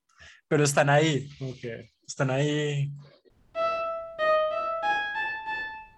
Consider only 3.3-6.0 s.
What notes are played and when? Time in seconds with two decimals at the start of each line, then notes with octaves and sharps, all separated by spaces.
3.56 E5
4.19 D#5
4.51 E5
4.83 G#5
5.15 A5
5.47 A5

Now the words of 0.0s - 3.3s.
Pero están ahí, están ahí,